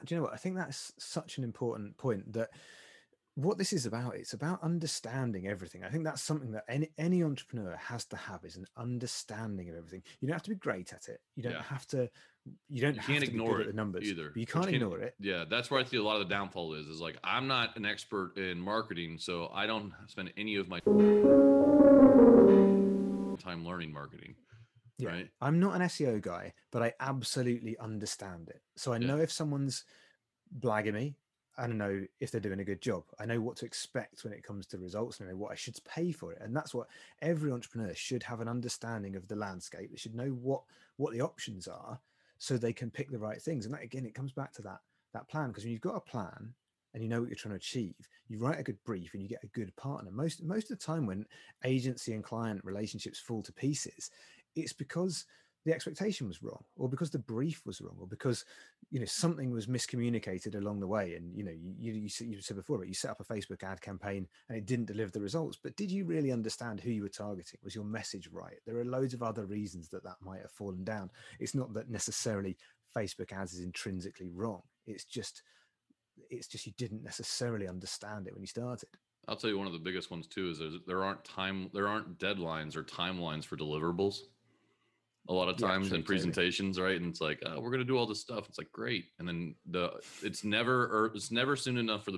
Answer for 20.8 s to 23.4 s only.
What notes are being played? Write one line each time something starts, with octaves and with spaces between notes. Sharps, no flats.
G#3
C#4
D4
C#4
C4
A#3
G3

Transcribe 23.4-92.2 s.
time learning marketing. Yeah. Right? I'm not an SEO guy, but I absolutely understand it. So I Yeah. know if someone's blagging me, I don't know if they're doing a good job. I know what to expect when it comes to results and I know what I should pay for it. And that's what every entrepreneur should have an understanding of the landscape. They should know what what the options are so they can pick the right things. And that again, it comes back to that that plan. Because when you've got a plan and you know what you're trying to achieve, you write a good brief and you get a good partner. Most most of the time when agency and client relationships fall to pieces, it's because the expectation was wrong or because the brief was wrong or because you know something was miscommunicated along the way and you know you, you, you said- before but you set up a facebook ad campaign and it didn't deliver the results but did you really understand who you were targeting? Was your message right? There are loads of other reasons that that might have fallen down. It's not that necessarily facebook ads is intrinsically wrong. It's just it's just you didn't necessarily understand it when you started. I'll tell you one of the biggest ones too is there aren't time there aren't deadlines or timelines for deliverables. A lot of Yeah, times sure, in totally. presentations, right? And it's like, oh, we're gonna do all this stuff. It's like great, and then the it's never or it's never soon enough for the